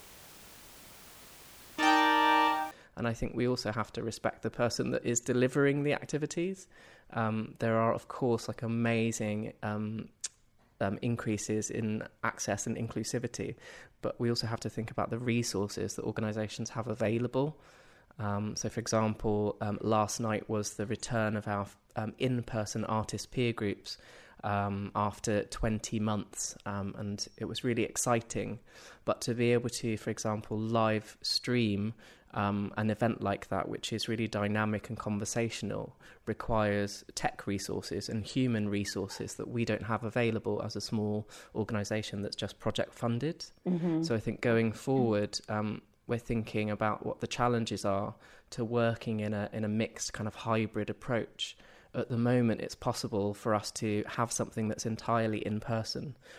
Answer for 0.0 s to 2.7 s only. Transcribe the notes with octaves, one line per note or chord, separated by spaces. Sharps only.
D#4 A#4 D5 G5 A5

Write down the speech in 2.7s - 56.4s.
And I think we also have to respect the person that is delivering the activities. Um, there are, of course, like amazing um, um, increases in access and inclusivity, but we also have to think about the resources that organizations have available. Um, so, for example, um, last night was the return of our um, in person artist peer groups um, after 20 months, um, and it was really exciting. But to be able to, for example, live stream um, an event like that, which is really dynamic and conversational, requires tech resources and human resources that we don't have available as a small organisation that's just project funded. Mm-hmm. So I think going forward, um, we're thinking about what the challenges are to working in a in a mixed kind of hybrid approach. At the moment, it's possible for us to have something that's entirely in person